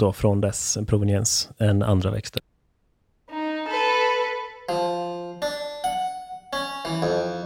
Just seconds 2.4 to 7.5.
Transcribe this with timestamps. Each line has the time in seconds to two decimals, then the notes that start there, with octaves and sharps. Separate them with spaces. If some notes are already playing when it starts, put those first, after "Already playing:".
3.30 D#4
3.68 A4 B4
4.69 F3
5.42 D4
5.84 F#5
6.53 C#4
6.85 E3
7.02 F2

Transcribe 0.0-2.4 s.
då från dess proveniens än andra växter.